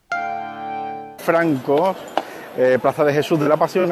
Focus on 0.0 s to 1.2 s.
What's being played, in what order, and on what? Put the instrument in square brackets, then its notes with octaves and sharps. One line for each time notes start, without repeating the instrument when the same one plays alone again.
[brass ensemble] A2 D3 G5 [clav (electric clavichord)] F5